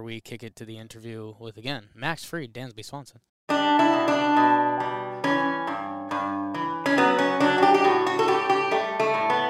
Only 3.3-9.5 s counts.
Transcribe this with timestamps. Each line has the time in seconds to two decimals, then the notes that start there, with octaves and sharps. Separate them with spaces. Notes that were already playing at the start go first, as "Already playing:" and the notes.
3.49 G3 D4
3.79 E4
3.93 B2
4.08 D4
4.36 B2
4.80 G3
5.24 E3 C#4
5.67 G2
6.11 G2
6.54 E3
6.86 C#4
6.98 F#3 B3
7.18 C#4
7.40 F#3 D4
7.58 F#4
7.63 G4
7.74 G4
7.84 A2 F#4
8.07 F#4
8.19 A4
8.28 A2 G4
8.49 G4
8.71 G3 A3
9.00 A3
9.14 A2
9.30 B3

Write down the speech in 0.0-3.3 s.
we kick it to the interview with again Max Fried, Dansby Swanson.